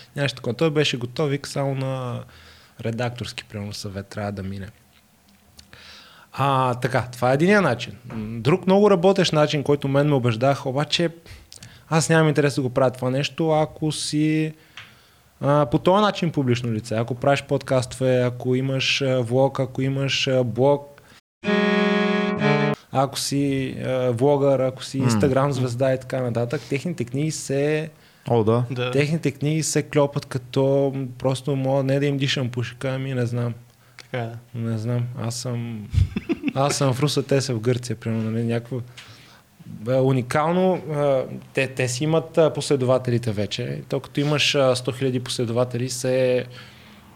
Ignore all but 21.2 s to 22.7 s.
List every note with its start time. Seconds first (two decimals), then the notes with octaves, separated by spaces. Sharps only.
21.45 F#3 G#3
22.40 D3 G#3